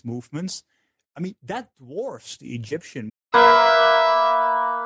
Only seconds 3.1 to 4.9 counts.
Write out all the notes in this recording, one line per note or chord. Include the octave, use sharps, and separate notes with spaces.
A#3 B4 E5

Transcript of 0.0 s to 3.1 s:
movements. I mean, that dwarfs the Egyptian